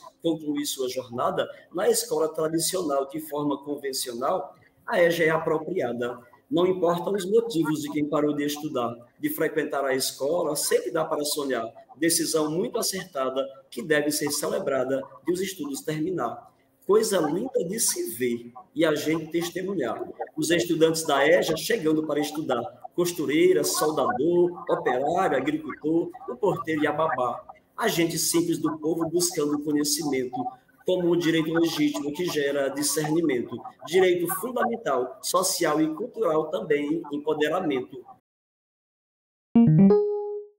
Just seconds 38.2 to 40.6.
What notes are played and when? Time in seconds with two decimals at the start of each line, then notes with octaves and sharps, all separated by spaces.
39.55 A#3
39.67 D#3
39.79 G3
39.90 G#4